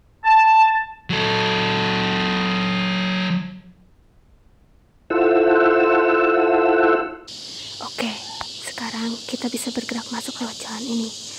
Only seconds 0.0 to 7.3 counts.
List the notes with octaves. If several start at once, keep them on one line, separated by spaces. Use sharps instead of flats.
A5
F#3 A4
E4 F4 A4 C5 F#5 E6